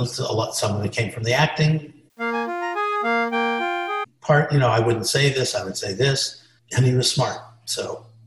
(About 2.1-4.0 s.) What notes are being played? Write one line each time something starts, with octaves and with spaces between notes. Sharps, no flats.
A#3 F5
G#5
F4
A#5
G#4 G#5
A#3 F5
A#3 G5
F4
G#4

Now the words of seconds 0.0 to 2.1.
A lot, some of it came from the acting